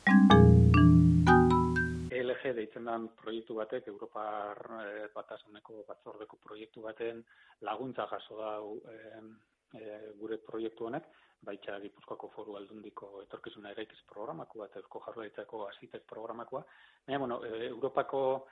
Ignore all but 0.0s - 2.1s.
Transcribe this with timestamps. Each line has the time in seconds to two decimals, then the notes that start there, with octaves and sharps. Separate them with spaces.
0.07 G3 G#3 C4 D4 G#6
0.30 E2 A#2 F3 G#4
0.74 E3 D4
1.27 B3 F#4 G5 G#5 D#6 G6
1.51 B5 E6
1.76 G6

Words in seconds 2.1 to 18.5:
ELG deitzen den proiektu batek, Europar eh, batasuneko batzordeko proiektu baten laguntza jaso da eh, gure proiektu honek, baitxa Gipuzkoako foru aldundiko etorkizuna eraikiz programako bat, eusko jarraitzako asitek programakoa. Baina, bueno, e, Europako